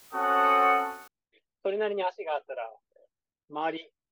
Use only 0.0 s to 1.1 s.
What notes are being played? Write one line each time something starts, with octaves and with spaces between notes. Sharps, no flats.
C4 C#4 F#4 A4 F#5 D#6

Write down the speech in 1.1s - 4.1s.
それなりに足があったら、周り